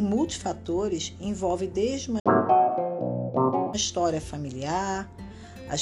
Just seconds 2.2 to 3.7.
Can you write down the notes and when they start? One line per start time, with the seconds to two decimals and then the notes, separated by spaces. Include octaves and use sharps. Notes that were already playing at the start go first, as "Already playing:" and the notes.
2.26 G#2 C3 F3 F#3 A3 A#3
2.49 F#4 D#5 A5
2.78 F3
3.01 B1
3.34 A#1 C3
3.53 F#3 C#4 G#4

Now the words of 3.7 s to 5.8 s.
história familiar, as